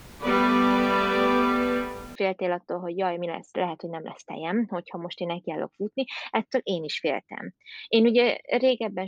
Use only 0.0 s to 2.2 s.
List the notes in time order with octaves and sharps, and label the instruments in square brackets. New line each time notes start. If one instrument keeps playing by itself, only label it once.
[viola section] G3 A3 B3 B4 D5